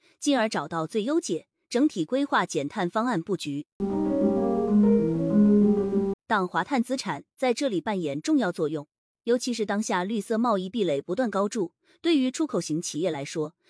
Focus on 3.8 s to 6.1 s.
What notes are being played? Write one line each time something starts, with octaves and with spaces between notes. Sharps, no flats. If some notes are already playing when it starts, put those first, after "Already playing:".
Already playing: G3
D#4
C#4
G3
A#3
G#4
G#3
A#4
E3
C#4
G#3
G#4
G3
G4
G3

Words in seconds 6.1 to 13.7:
当华碳资产在这里扮演重要作用。尤其是当下绿色贸易壁垒不断高筑，对于出口型企业来说，